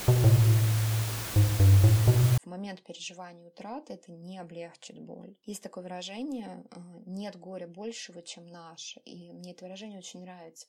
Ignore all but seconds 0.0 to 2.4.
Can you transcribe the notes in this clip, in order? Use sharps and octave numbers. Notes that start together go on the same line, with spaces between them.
B2
A2
G#2
G2
A2
B2